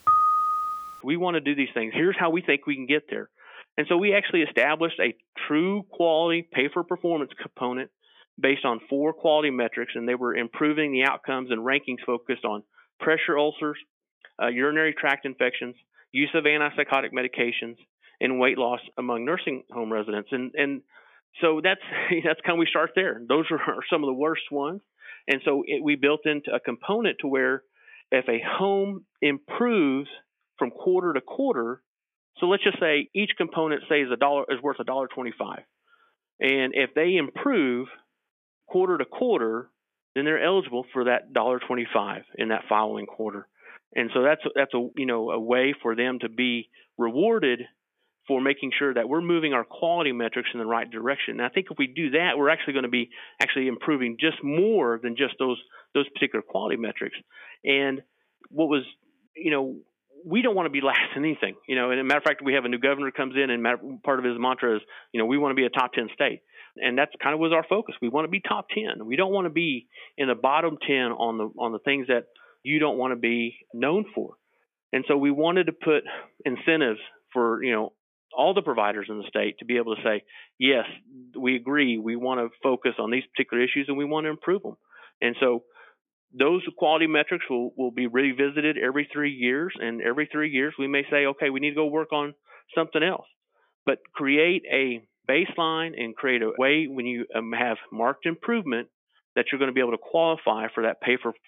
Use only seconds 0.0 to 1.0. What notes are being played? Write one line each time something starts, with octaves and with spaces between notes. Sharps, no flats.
D#6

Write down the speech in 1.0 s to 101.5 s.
We want to do these things. Here's how we think we can get there. And so we actually established a true quality pay for performance component based on four quality metrics, and they were improving the outcomes and rankings focused on pressure ulcers, uh, urinary tract infections, use of antipsychotic medications, and weight loss among nursing home residents. And and so that's that's kind of we start there. Those are, some of the worst ones, and so it, we built into a component to where if a home improves from quarter to quarter, so let's just say each component say is a dollar is worth a dollar twenty five, and if they improve quarter to quarter, then they're eligible for that dollar twenty five in that following quarter, and so that's that's a you know a way for them to be rewarded for making sure that we're moving our quality metrics in the right direction. And I think if we do that, we're actually going to be actually improving just more than just those those particular quality metrics. And what was, you know, we don't want to be last in anything. You know, and a matter of fact, we have a new governor comes in, and part of his mantra is, you know, we want to be a top ten state, and that's kind of was our focus. We want to be top ten. We don't want to be in the bottom ten on the on the things that you don't want to be known for. And so we wanted to put incentives for you know all the providers in the state to be able to say, yes, we agree, we want to focus on these particular issues and we want to improve them. And so those quality metrics will, will be revisited every three years. And every three years, we may say, okay, we need to go work on something else. But create a baseline and create a way when you um, have marked improvement that you're going to be able to qualify for that pay for